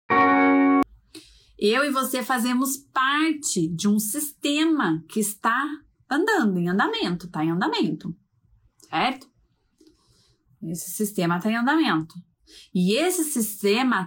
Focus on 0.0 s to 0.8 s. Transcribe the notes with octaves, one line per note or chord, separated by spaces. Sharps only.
C#4 F#4 A#4